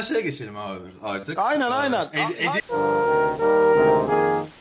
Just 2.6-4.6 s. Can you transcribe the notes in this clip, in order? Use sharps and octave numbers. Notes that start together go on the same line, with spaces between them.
G2 D3 F3 A#4
D2 C3 D#3
D#2 D#3 G3 A#4
D2 C3 D#3 G#3 C4
F2 D#3 A#3 G#4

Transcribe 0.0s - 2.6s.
şeye geçelim abi artık. Aynen aynen. Ed-